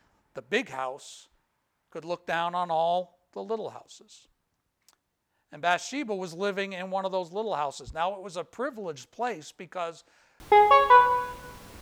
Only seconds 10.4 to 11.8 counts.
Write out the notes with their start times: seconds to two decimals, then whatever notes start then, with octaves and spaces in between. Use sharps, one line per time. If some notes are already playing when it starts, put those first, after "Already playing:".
10.52 G#4
10.71 C#5
10.90 B4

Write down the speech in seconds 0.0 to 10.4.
The big house could look down on all the little houses. And Bathsheba was living in one of those little houses. Now, it was a privileged place because